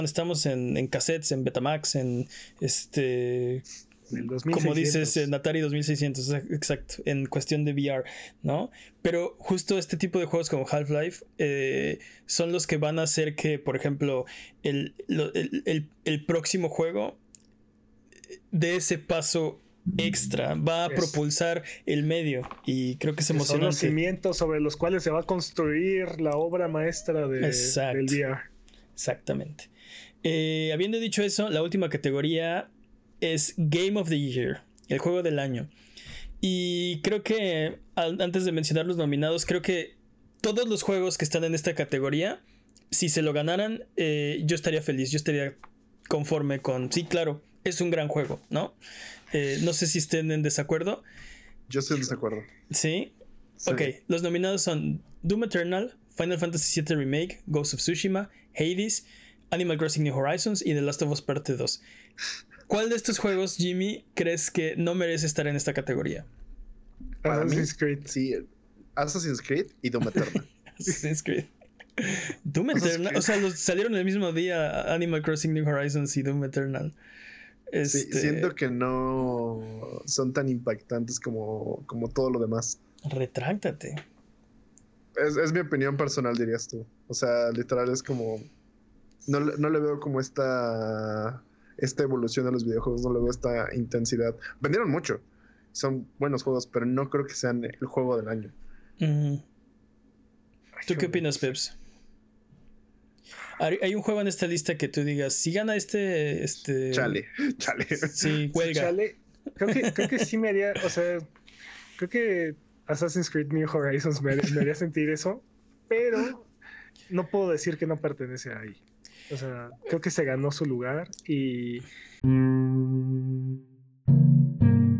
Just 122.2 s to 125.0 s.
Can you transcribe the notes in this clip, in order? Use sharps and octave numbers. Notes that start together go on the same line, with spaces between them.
C3
C#3 E3 A#3
G#2 C3 G3 A#3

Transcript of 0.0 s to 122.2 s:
Estamos en, en cassettes, en Betamax, en este. Como 2600. dices, en Atari 2600, exa- exacto, en cuestión de VR, ¿no? Pero justo este tipo de juegos como Half-Life eh, son los que van a hacer que, por ejemplo, el, el- el- el próximo juego dé ese paso extra, va a Es- propulsar el medio y creo que es que son los emocionante. cimientos sobre los cuales se va a construir la obra maestra de, Exacto. del VR. Exactamente. Eh, habiendo dicho eso, la última categoría es Game of the Year, el juego del año. Y creo que antes de mencionar los nominados, creo que todos los juegos que están en esta categoría, si se lo ganaran, eh, yo estaría feliz, yo estaría conforme con, sí, claro, es un gran juego, ¿no? Eh, no sé si estén en desacuerdo. Yo estoy en desacuerdo. Sí, Sí. Ok, los nominados son Doom Eternal, Final Fantasy VII Remake, Ghost of Tsushima, Hades, Animal Crossing New Horizons y The Last of Us Parte 2. ¿Cuál de estos juegos, Jimmy, crees que no merece estar en esta categoría? Para mí, Assassin's Creed. Sí, Assassin's Creed y Doom Eternal. Assassin's Creed. Doom Eternal, o sea, los salieron el mismo día Animal Crossing New Horizons y Doom Eternal. Sí, Este, siento que no son tan impactantes como, como todo lo demás. Retráctate. Es, es mi opinión personal, dirías tú. O sea, literal es como. No, le- no le veo como esta. Esta evolución de los videojuegos, no le veo esta intensidad. Vendieron mucho. Son buenos juegos, pero no creo que sean el juego del año. ¿Tú qué opinas, Peps? Hay hay un juego en esta lista que tú digas, si gana este, este... Chale, chale. Sí, huelga. Chale, creo que, creo que sí me haría, o sea, creo que Assassin's Creed New Horizons me, me haría sentir eso, pero no puedo decir que no pertenece ahí. O sea, creo que se ganó su lugar y,